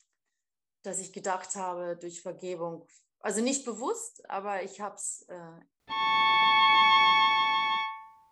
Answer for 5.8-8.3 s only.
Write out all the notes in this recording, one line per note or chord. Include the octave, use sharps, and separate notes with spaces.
A5 C#6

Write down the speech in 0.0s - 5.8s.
dass ich gedacht habe, durch Vergebung, also nicht bewusst, aber ich habe es äh,